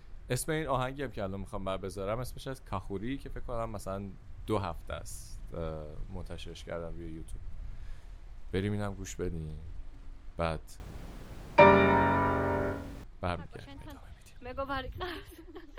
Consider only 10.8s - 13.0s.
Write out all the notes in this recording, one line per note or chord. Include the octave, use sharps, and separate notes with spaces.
F#1 G3 D5 A#5 D7